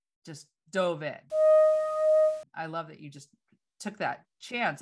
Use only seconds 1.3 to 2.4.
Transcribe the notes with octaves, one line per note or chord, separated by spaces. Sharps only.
D#5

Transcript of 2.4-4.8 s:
I love that you just took that chance.